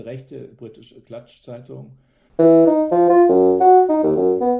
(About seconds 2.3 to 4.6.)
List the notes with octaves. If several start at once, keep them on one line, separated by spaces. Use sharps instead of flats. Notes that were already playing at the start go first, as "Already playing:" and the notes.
E3
D#4
F3
F4
F#2
F#4
D#4
D#2
F#2
B3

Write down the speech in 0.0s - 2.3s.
eine rechte britische Klatschzeitung,